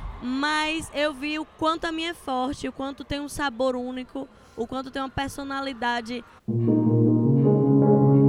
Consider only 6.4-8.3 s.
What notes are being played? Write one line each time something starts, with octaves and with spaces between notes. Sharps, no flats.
A#2
A#3 D#4
A#2
A#3 D#4
C#3
G#3 C#4
C#3
G#3 C#4
C#3